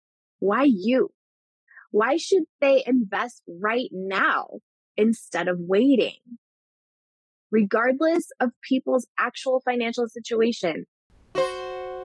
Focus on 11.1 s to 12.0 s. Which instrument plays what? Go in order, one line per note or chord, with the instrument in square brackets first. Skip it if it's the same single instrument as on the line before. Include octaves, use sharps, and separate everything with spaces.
[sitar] F#4 C5